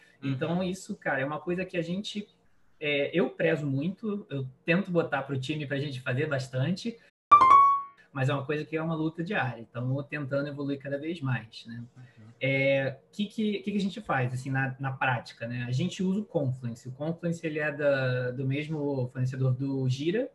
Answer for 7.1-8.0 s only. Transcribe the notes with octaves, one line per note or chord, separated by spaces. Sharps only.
D6
C6
C#6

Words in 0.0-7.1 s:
Uhum. Então, isso, cara, é uma coisa que a gente. É, eu prezo muito, eu tento botar para o time para a gente fazer bastante,